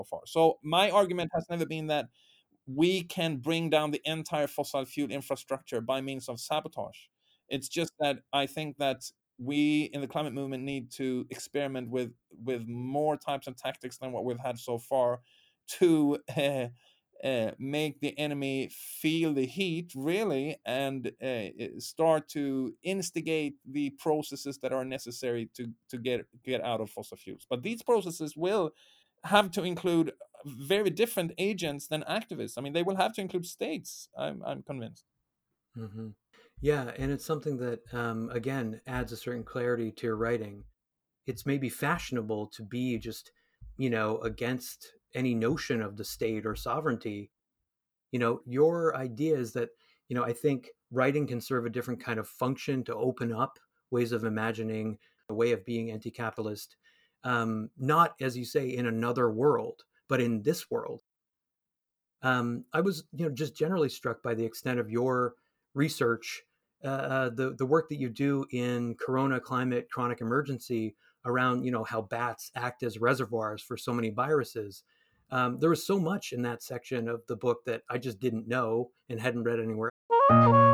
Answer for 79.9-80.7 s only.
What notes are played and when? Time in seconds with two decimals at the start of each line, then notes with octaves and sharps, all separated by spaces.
80.11 A#4
80.20 C#5
80.29 A#2 D#5
80.47 A#4
80.52 C#5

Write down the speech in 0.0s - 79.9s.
far. So my argument has never been that we can bring down the entire fossil fuel infrastructure by means of sabotage. It's just that I think that we in the climate movement need to experiment with with more types of tactics than what we've had so far to uh, uh, make the enemy feel the heat really and uh, start to instigate the processes that are necessary to to get get out of fossil fuels but these processes will have to include very different agents than activists. I mean, they will have to include states. I'm I'm convinced. Mm-hmm. Yeah, and it's something that um, again adds a certain clarity to your writing. It's maybe fashionable to be just you know against any notion of the state or sovereignty. You know, your idea is that you know I think writing can serve a different kind of function to open up ways of imagining a way of being anti-capitalist um, not as you say in another world but in this world. Um, I was, you know, just generally struck by the extent of your research, uh, uh, the the work that you do in Corona climate chronic emergency around, you know, how bats act as reservoirs for so many viruses. Um, there was so much in that section of the book that I just didn't know and hadn't read anywhere